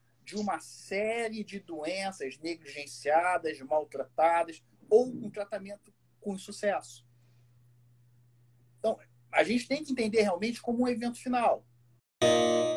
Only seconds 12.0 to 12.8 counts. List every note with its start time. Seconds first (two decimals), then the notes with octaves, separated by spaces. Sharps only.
12.22 A#2 D#4